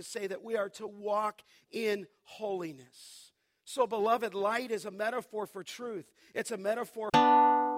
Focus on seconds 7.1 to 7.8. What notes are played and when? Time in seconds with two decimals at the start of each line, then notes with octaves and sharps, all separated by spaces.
7.14 B3 D4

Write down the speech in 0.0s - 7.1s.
say that we are to walk in holiness. So, beloved, light is a metaphor for truth. It's a metaphor